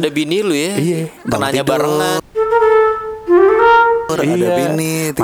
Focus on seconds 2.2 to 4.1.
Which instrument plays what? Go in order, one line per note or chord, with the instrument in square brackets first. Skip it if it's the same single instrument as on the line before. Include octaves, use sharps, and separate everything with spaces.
[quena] A4
A#4
A4
F4
G4
A4
A#4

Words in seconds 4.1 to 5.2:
Ada Iya. bini, tidur.